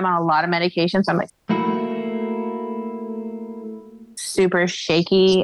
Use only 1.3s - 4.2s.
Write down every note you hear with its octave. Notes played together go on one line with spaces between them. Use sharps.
A3 A#3 E4 F#4